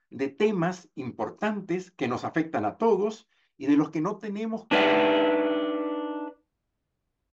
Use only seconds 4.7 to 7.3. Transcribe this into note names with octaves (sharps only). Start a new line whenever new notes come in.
D4 D#4 B4 C5 D5 E5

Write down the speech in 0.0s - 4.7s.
de temas importantes que nos afectan a todos y de los que no tenemos